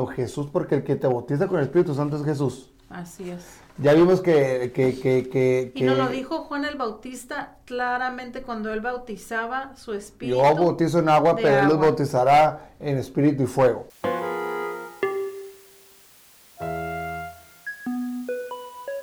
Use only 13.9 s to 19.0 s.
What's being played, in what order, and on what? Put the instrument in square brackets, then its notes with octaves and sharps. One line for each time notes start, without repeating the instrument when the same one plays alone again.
[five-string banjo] F3 [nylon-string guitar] B3 [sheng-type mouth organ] F#4 F#5 G#5
[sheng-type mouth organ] G#4 A#4 B5
A#4
[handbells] G4
[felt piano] E2 E5 [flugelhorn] F5
[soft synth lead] G#6
B3
B4
B5
C#5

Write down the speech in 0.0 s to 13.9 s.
Jesús, porque el que te bautiza con el Espíritu Santo es Jesús? Así es. Ya vimos que... que, que, que, Y nos lo dijo Juan el Bautista claramente cuando él bautizaba su espíritu. Yo bautizo en agua, pero Él los bautizará en espíritu y fuego.